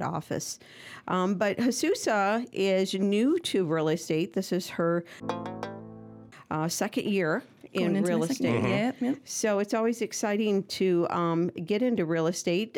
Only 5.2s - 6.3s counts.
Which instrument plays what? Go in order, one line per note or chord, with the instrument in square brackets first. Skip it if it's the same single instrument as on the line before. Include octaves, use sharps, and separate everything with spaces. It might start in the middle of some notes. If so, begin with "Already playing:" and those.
Already playing: [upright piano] A2 E3 A3 C4
[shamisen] F3
F#3
G3